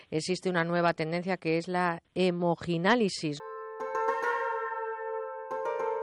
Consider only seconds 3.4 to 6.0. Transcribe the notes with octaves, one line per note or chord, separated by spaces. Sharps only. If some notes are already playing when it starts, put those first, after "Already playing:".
Already playing: A4 C5
A4 C5
A4 C5
A4 C5
A4 C5
A4 C5
A#4 D5
A4 C5